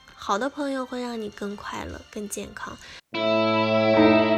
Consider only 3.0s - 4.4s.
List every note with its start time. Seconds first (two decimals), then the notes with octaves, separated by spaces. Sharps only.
3.15 A2 E4
3.94 A3 D#4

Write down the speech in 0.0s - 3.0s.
好的朋友会让你更快乐、更健康，